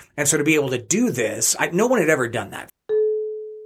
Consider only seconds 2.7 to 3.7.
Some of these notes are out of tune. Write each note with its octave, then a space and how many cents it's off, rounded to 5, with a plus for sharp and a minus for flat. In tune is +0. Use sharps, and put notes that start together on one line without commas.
A4 -40